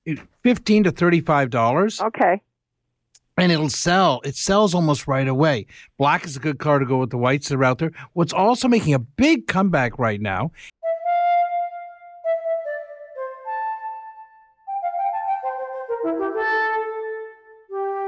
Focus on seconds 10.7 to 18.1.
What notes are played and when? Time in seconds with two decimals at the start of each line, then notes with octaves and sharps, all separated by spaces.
10.83 E5
11.03 F5
12.24 E5
12.44 E5
12.64 D5
13.15 C5
13.45 A5
14.67 G5
14.81 F5
14.97 G5
15.12 A5
15.27 G5
15.42 C5
15.57 C5
15.72 C5
15.88 A#4
16.03 E4
16.18 G4
16.33 A4
17.69 G4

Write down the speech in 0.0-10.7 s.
fifteen to thirty-five dollars. Okay. And it'll sell. It sells almost right away. Black is a good color to go with the whites that are out there. What's also making a big comeback right now